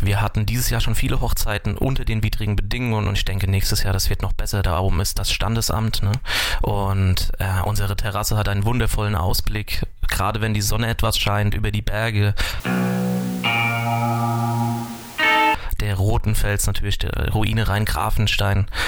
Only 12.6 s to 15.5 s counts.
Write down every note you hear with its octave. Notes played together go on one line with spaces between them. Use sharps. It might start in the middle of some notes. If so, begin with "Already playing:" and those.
B1
A#2
D#4 A4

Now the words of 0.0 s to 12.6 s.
Wir hatten dieses Jahr schon viele Hochzeiten unter den widrigen Bedingungen und ich denke, nächstes Jahr, das wird noch besser. Da oben ist das Standesamt ne? und äh, unsere Terrasse hat einen wundervollen Ausblick, gerade wenn die Sonne etwas scheint, über die Berge